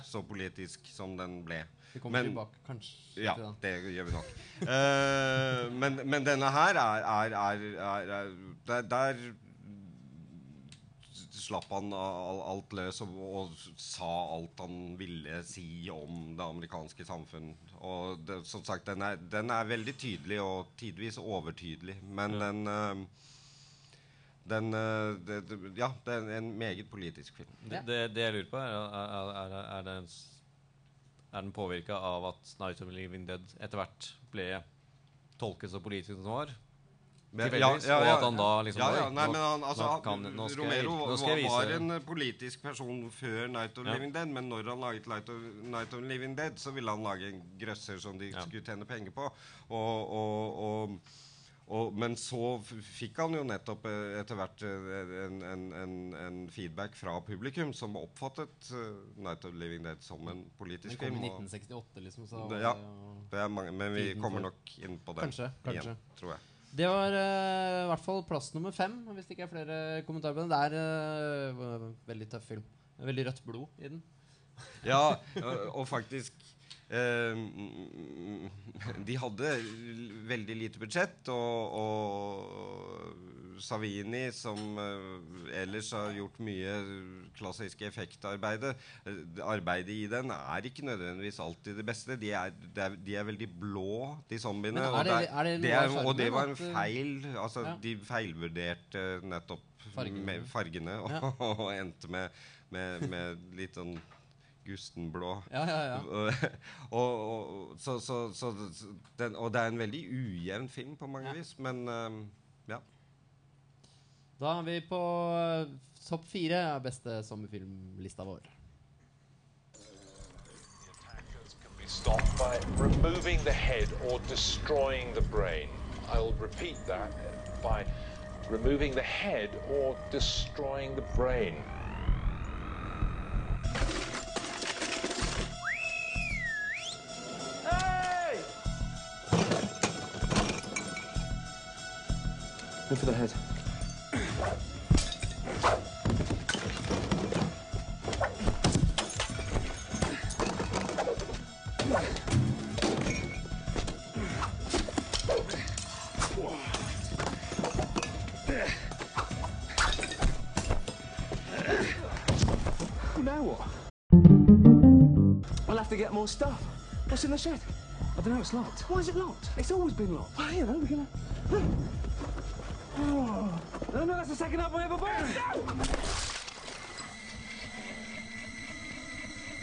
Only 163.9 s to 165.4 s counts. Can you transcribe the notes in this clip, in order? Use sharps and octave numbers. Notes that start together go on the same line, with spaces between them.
F2 F3
F3
D3 G3
F2 G#3
D3 A#3
F2 C4
D3
G2